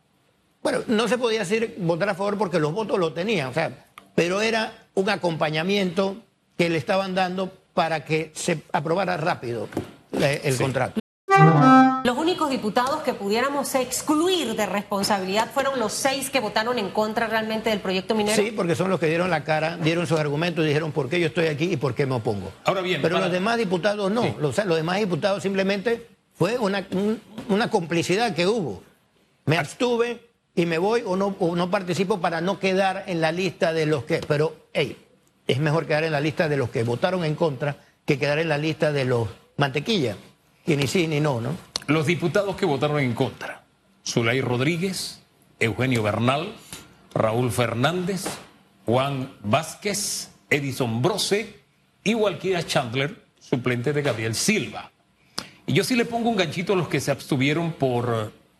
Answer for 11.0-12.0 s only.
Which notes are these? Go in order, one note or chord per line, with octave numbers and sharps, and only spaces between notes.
G4
D#3
E3
D3
C4